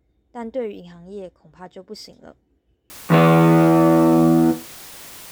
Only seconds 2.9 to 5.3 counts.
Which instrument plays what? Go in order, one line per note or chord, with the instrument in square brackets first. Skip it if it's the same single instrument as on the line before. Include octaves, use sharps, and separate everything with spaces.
[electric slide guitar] E2 E3 B3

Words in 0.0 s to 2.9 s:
但对于银行业恐怕就不行了。